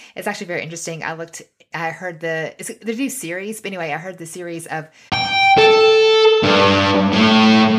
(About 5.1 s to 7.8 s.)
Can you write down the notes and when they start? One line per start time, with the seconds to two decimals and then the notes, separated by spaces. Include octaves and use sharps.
5.13 G5
5.58 A4
6.43 G2
7.13 A2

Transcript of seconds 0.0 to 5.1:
It's actually very interesting. I looked I heard the, they do series, but anyway, I heard the series of